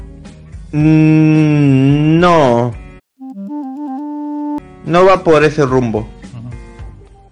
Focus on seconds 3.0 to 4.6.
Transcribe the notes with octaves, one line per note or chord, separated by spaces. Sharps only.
C4
G3
D4
C4
D4
C4
D4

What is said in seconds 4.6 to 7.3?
no va por ese rumbo.